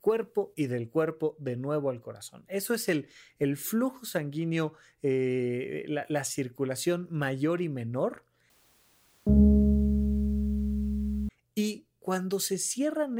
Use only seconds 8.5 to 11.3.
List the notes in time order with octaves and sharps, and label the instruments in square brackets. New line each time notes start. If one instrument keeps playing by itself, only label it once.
[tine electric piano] C#2 G#3